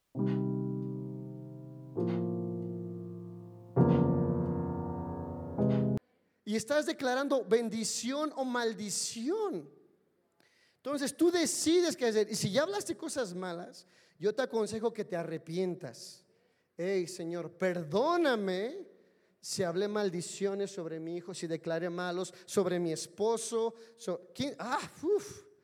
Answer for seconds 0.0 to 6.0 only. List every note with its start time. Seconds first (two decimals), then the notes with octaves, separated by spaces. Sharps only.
0.15 C3 D#3 G3
1.96 A2 F3 A#3
3.76 F#1 E2 C#3 F3 A#3
5.58 C3 E3 G#3 B3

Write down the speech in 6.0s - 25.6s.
Y estás declarando bendición o maldición. Entonces, tú decides qué hacer. Y si ya hablaste cosas malas, yo te aconsejo que te arrepientas hey Señor, perdóname si hablé maldiciones sobre mi hijo, si declaré malos sobre mi esposo. Ah,